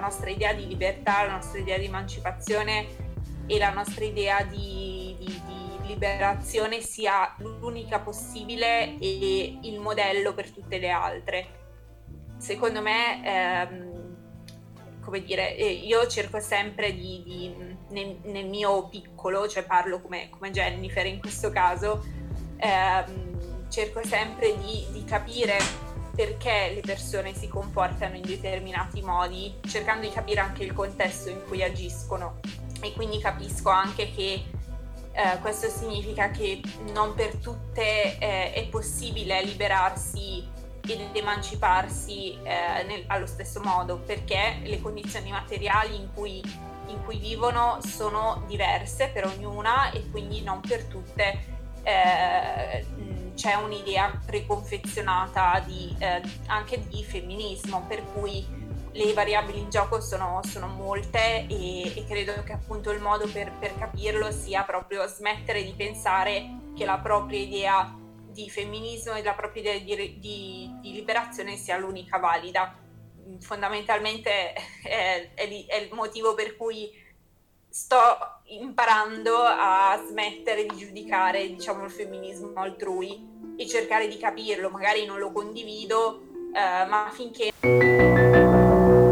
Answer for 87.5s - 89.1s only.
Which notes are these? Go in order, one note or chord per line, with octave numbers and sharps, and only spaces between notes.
B2 C#7
B2 B6
B1 B6
B2 A6
B1 A6
B1
B1
B2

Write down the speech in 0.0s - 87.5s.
nostra idea di libertà, la nostra idea di emancipazione e la nostra idea di, di, di liberazione sia l'unica possibile e il modello per tutte le altre. Secondo me ehm, come dire, eh, io cerco sempre di, di nel, nel, mio piccolo, cioè parlo come, come Jennifer in questo caso, ehm, cerco sempre di, di capire perché le persone si comportano in determinati modi, cercando di capire anche il contesto in cui agiscono. E quindi capisco anche che eh, questo significa che non per tutte eh, è possibile liberarsi ed emanciparsi eh, nel, allo stesso modo perché le condizioni materiali in cui, in cui, vivono sono diverse per ognuna e quindi non per tutte eh, c'è un'idea preconfezionata di, eh, anche di femminismo per cui le variabili in gioco sono, sono molte e, e, credo che appunto il modo per, per capirlo sia proprio smettere di pensare che la propria idea di femminismo e della propria idea di, di, di liberazione sia l'unica valida. Fondamentalmente è, è, è, il motivo per cui sto imparando a smettere di giudicare diciamo, il femminismo altrui e cercare di capirlo, magari non lo condivido, eh, ma finché